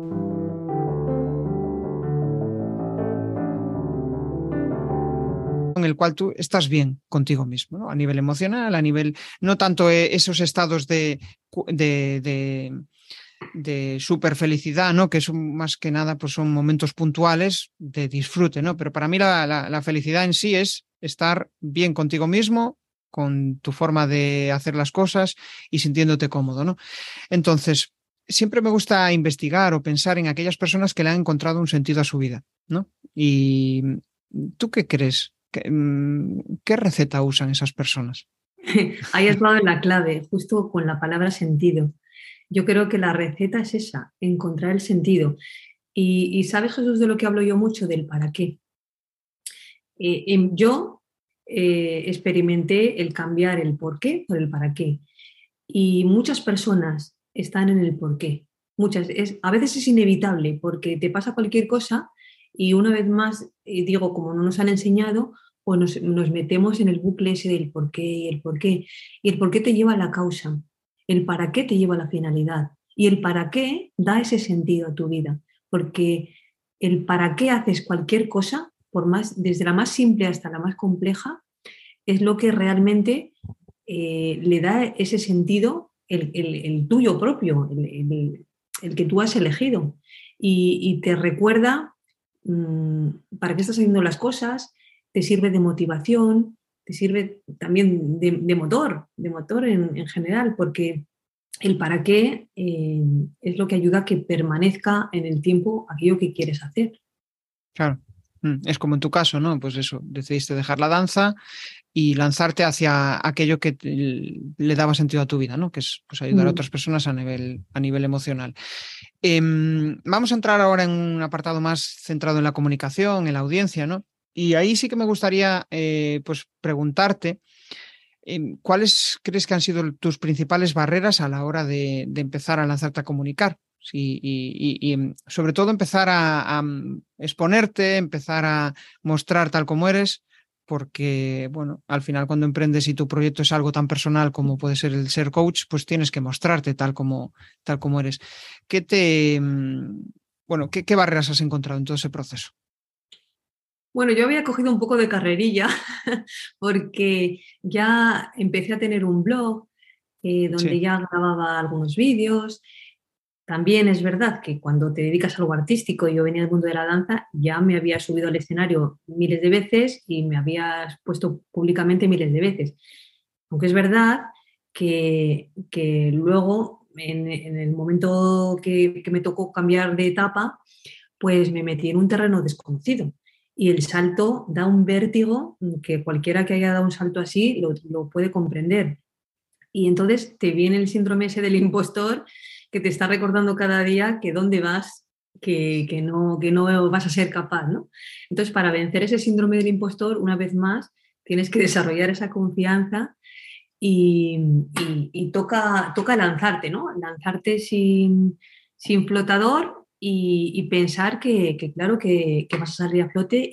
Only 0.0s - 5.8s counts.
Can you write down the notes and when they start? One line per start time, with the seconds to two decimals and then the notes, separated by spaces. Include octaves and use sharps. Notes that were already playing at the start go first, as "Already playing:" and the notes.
Already playing: E3
0.11 G2
0.30 E3
0.49 E3
0.69 D3 G4
0.87 D2
1.07 D3 C4
1.27 D2
1.45 D3 G3
1.64 D2
1.84 D2
2.03 D3
2.22 A2
2.41 A2
2.59 A1
2.79 A1
2.98 A1 A3
3.18 A2
3.36 A1 D4
3.56 A1
3.74 D2
3.93 C3
4.13 D2
4.32 E3
4.52 C3 D4
4.71 D2
4.89 D2 G4
5.09 C3
5.28 F#2
5.46 D3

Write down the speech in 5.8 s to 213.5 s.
en el cual tú estás bien contigo mismo, a nivel emocional, a nivel, no tanto eh, esos estados de, de, de, super felicidad, ¿no? que son más que nada pues son momentos puntuales de disfrute, ¿no? pero para mí la, la, felicidad en sí es estar bien contigo mismo, con tu forma de hacer las cosas y sintiéndote cómodo. ¿no? Entonces, siempre me gusta investigar o pensar en aquellas personas que le han encontrado un sentido a su vida, ¿no? ¿Y tú qué crees? ¿Qué, mm, receta usan esas personas? Ahí has dado en la clave, justo con la palabra sentido. Yo creo que la receta es esa, encontrar el sentido. Y, sabes, Jesús, de lo que hablo yo mucho, del para qué. Eh, yo eh, experimenté el cambiar el por qué por el para qué. Y muchas personas están en el por qué. Muchas, es, a veces es inevitable porque te pasa cualquier cosa y una vez más, eh, digo, como no nos han enseñado, pues nos, nos, metemos en el bucle ese del por qué y el por qué. Y el por qué te lleva a la causa, el para qué te lleva a la finalidad. Y el para qué da ese sentido a tu vida. Porque el para qué haces cualquier cosa, por más, desde la más simple hasta la más compleja, es lo que realmente eh, le da ese sentido, el, tuyo propio, el, que tú has elegido. Y, te recuerda mm, para qué estás haciendo las cosas, te sirve de motivación, te sirve también de, motor, de motor en, general, porque el para qué eh, es lo que ayuda a que permanezca en el tiempo aquello que quieres hacer. Claro. Mm, es como en tu caso, ¿no? Pues eso, decidiste dejar la danza y lanzarte hacia aquello que le daba sentido a tu vida, ¿no? Que es pues, ayudar a otras personas a nivel, a nivel emocional. Em, vamos a entrar ahora en un apartado más centrado en la comunicación, en la audiencia, ¿no? Y ahí sí que me gustaría eh, pues preguntarte em, cuáles crees que han sido tus principales barreras a la hora de, empezar a lanzarte a comunicar. y, em, sobre todo empezar a, mm, exponerte, empezar a mostrar tal como eres, porque, bueno, al final cuando emprendes y tu proyecto es algo tan personal como puede ser el ser coach, pues tienes que mostrarte tal como, tal como eres. ¿Qué te, mm, bueno, qué barreras has encontrado en todo ese proceso? Bueno, yo había cogido un poco de carrerilla porque ya empecé a tener un blog eh, donde ya grababa algunos vídeos. También es verdad que cuando te dedicas a algo artístico, yo venía del mundo de la danza, ya me había subido al escenario miles de veces y me había puesto públicamente miles de veces. Aunque es verdad que, luego, en, el momento que, que me tocó cambiar de etapa, pues me metí en un terreno desconocido y el salto da un vértigo que cualquiera que haya dado un salto así lo, puede comprender. Y entonces te viene el síndrome ese del impostor que te está recordando cada día que dónde vas, que, no, que no vas a ser capaz. ¿no? Entonces, para vencer ese síndrome del impostor, una vez más, tienes que desarrollar esa confianza y, toca, toca lanzarte, ¿no? Lanzarte sin, sin flotador y, pensar que, claro, que, vas a salir a flote